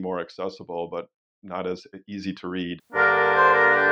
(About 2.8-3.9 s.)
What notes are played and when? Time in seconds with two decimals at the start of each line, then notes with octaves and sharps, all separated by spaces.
2.92 G2 D3 A#3 D4 A#4
3.13 A#4
3.34 C5
3.55 A#4
3.75 G4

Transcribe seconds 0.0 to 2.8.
more accessible, but not as easy to read